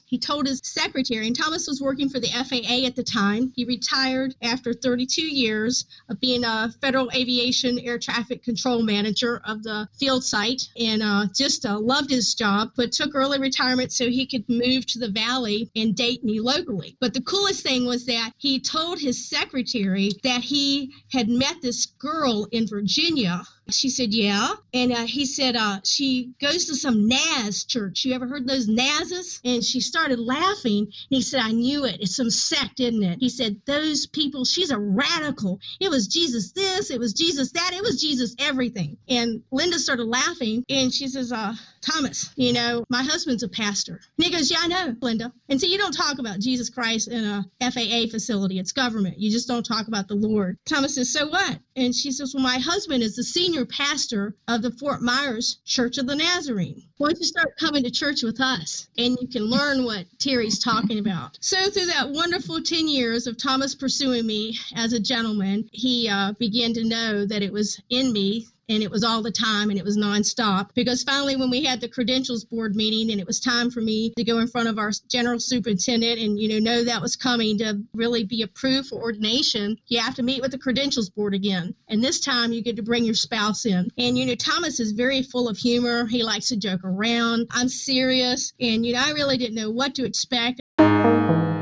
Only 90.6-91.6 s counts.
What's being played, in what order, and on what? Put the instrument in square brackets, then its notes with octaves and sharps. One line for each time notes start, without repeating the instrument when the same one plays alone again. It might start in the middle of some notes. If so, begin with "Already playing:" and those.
[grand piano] G#2 [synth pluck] D#4
[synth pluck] A#3
E3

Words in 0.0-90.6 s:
He told his secretary, and Thomas was working for the FAA at the time. He retired after 32 years of being a Federal Aviation Air Traffic Control Manager of the field site and uh, just uh, loved his job, but took early retirement so he could move to the Valley and date me locally. But the coolest thing was that he told his secretary that he had met this girl in Virginia she said, Yeah. And uh, he said, uh, She goes to some Naz church. You ever heard those Nazes? And she started laughing. And he said, I knew it. It's some sect, isn't it? He said, Those people, she's a radical. It was Jesus this, it was Jesus that, it was Jesus everything. And Linda started laughing. And she says, uh, Thomas, you know, my husband's a pastor. And he goes, Yeah, I know, Linda. And so you don't talk about Jesus Christ in a FAA facility, it's government. You just don't talk about the Lord. Thomas says, So what? And she says, Well, my husband is the senior pastor of the Fort Myers Church of the Nazarene. Why don't you start coming to church with us and you can learn what Terry's talking about? So, through that wonderful 10 years of Thomas pursuing me as a gentleman, he uh, began to know that it was in me and it was all the time and it was nonstop. Because finally, when we had the credentials board meeting and it was time for me to go in front of our general superintendent and you know know that was coming to really be approved for ordination, you have to meet with the credentials board again. And this time, you get to bring your spouse in. And you know, Thomas is very full of humor. He likes to joke around. I'm serious, and you know, I really didn't know what to expect.